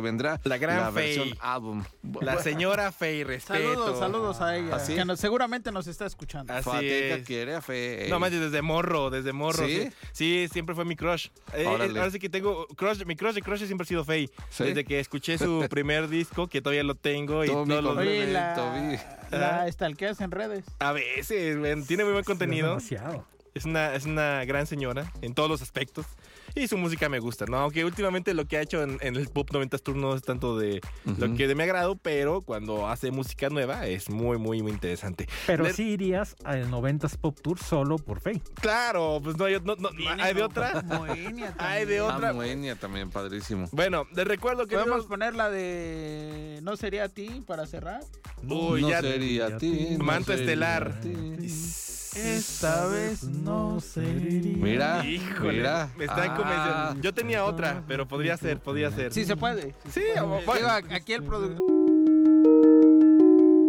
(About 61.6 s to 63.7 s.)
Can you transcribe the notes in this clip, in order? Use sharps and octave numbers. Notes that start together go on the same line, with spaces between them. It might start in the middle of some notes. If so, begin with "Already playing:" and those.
Already playing: F#4
D#4
D#4
D#4
D#4
A#4
D#4
D#4
D#4
F#4
D#4